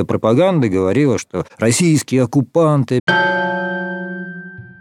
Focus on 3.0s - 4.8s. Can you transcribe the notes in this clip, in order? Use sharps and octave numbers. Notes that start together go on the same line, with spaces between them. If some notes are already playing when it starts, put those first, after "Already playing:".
F3 F#3 G6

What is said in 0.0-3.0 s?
пропаганда говорила, что российские оккупанты,